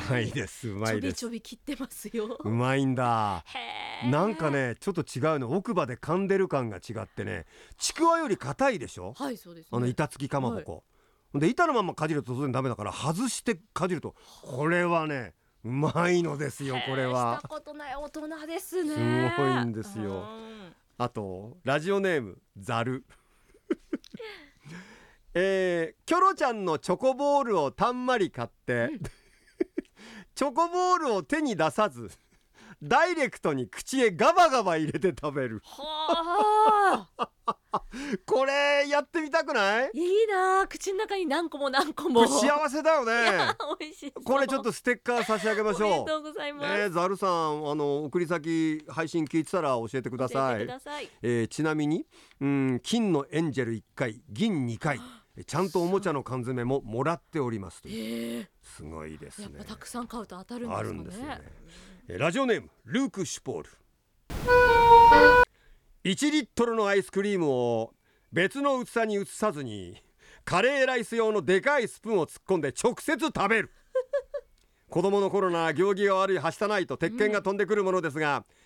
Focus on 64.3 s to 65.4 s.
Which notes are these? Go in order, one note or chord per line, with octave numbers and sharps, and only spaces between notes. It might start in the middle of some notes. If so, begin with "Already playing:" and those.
B4
A#4
A#4
D4 B4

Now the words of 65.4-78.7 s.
1リットルのアイスクリームを 別の器に移さずにカレーライス用のでかいスプーンを突っ込んで直接食べる。子供の頃なら行儀が悪いはしたないと鉄拳が飛んでくるものですが、